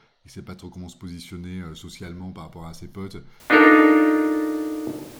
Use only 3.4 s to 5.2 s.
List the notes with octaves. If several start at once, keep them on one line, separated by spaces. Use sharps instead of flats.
D4 D#4 F4 A4 A#4